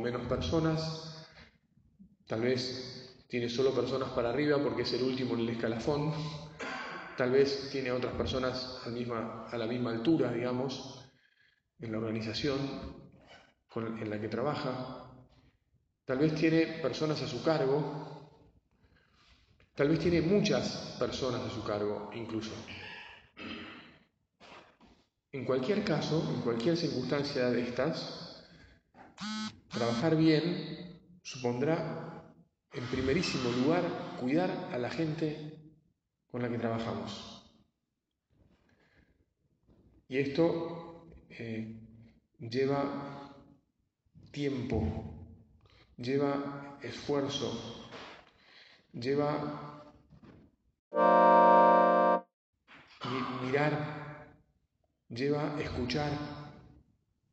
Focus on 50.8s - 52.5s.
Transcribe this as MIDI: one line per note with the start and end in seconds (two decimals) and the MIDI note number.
50.94 52.15 54
50.94 52.15 58
50.94 52.15 63
50.94 52.15 70
50.94 52.15 72
50.94 52.15 74